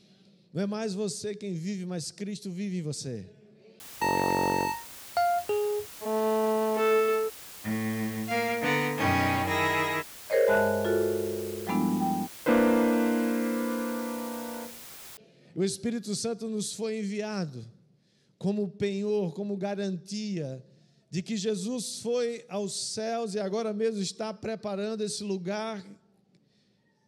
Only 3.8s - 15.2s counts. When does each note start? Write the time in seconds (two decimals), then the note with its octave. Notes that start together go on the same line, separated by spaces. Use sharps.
4.02 F#1 A5 A#5
5.17 F5
5.49 G#4
6.03 A3
6.76 A4
7.62 A2
8.27 A#3 F5
8.61 D3 B3 A#5
8.97 F#2 B2 G3 C#4 D#4
9.45 D#3 E4 G#4 A#6
10.30 G#4 A#4 C5 C#5 D#5
10.48 G2 G#3 E5 A5 F#6
10.85 F4 F#4 A4
11.67 F3 G3 G#3 B3 D4 E4
12.00 G5
12.46 A#3 D4 E4 B4 C5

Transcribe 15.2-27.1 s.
O Espírito Santo nos foi enviado como penhor, como garantia de que Jesus foi aos céus e agora mesmo está preparando esse lugar